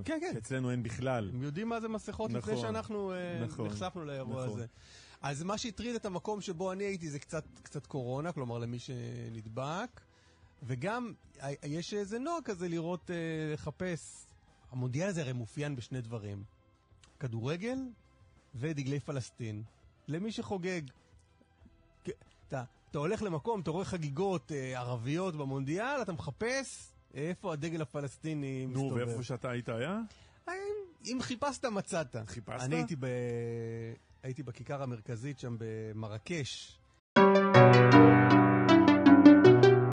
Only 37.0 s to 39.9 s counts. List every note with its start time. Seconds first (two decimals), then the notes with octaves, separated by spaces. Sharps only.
37.16 G3 C#5
37.35 D5
37.54 B2 C#5
37.73 B4
37.92 G2 A#4
38.30 G2 F#4
38.68 G2 E4
38.88 D4
39.06 G2 C#4
39.25 D4
39.44 B2 F#4
39.63 G4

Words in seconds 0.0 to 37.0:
כן, כן. אצלנו אין בכלל. הם יודעים מה זה מסכות לפני נכון, שאנחנו אה, נכון, נחשפנו לאירוע נכון. הזה. אז מה שהטריד את המקום שבו אני הייתי זה קצת, קצת קורונה, כלומר למי שנדבק, וגם יש איזה נוהג כזה לראות, לחפש. המונדיאל הזה הרי מאופיין בשני דברים, כדורגל ודגלי פלסטין. למי שחוגג. אתה, אתה הולך למקום, אתה רואה חגיגות אה, ערביות במונדיאל, אתה מחפש איפה הדגל הפלסטיני נו, מסתובב. ואיפה שאתה היית היה? אם חיפשת, מצאת. חיפשת? אני הייתי, ב... הייתי בכיכר המרכזית שם במרקש.